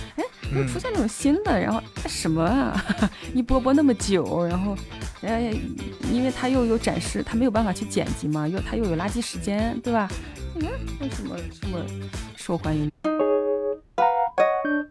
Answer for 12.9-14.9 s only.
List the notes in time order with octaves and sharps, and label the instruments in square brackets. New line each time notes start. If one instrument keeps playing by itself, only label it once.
[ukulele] D#4
[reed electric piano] G#4 C#5
[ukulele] B4 [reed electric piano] F5 F#5 A#5
[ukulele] C#5 D#5 [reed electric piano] F#5
[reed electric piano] D4 G6